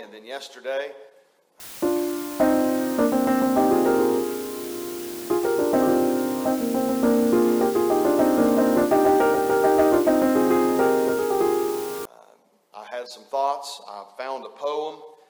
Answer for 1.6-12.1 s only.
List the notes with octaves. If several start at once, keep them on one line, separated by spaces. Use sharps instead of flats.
D4 F4
C4 D#4
A#3 D4
C4
C4
C4
D#4 G4
F4 G#4
G4 A#4
F4 G#4
F4 G#4
G4 A#4
D4 F4
C4 D#4
G4
D4 F4
C4 D#4
A#3
C4
C4
A#3 D4
F4 G#4
G4 A#4
F4 G#4
D#4 G4
D4 F4
C4 D#4
A#3 D4
C4 D#4
D4 F4
D#4 G4
D#4 G4
G4 A#4
G4 A#4
G4 A#4
D#4 G4
D#4 G4
D4 F4
C4 D#4
C4
F4 G#4
F4 G#4
G4 A#4
A#4
G#4
G4
F4 G#4